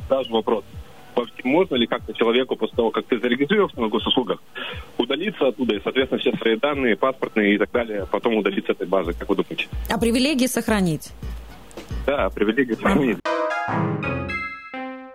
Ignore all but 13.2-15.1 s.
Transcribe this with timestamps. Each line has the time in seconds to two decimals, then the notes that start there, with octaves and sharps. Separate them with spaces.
13.25 D#4 E4 B4 C5 D#5 D6
13.50 F5 G#5 D#6
13.68 A2 C3 D#3 E3 G3 G#3
14.03 C2 F2 C#4 D#6
14.29 E6 G#6 C7
14.74 C4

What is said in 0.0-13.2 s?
Даже вопрос. Вообще, можно ли как-то человеку после того, как ты зарегистрировался на госуслугах, удалиться оттуда и, соответственно, все свои данные, паспортные и так далее, потом удалиться этой базы, как вы думаете? А привилегии сохранить? Да, привилегии сохранить.